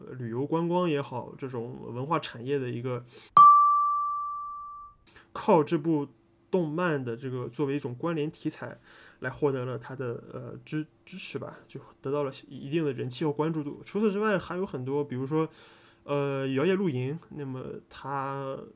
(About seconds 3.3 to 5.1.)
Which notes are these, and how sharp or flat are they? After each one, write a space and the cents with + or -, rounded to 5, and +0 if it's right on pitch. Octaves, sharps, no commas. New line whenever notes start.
D6 -10